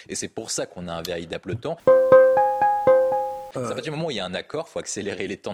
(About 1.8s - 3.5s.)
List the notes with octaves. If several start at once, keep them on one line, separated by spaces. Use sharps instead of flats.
C5
C5
G#5
G#5
C5
G#5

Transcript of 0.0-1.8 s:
Et c'est pour ça qu'on a un véritable temps.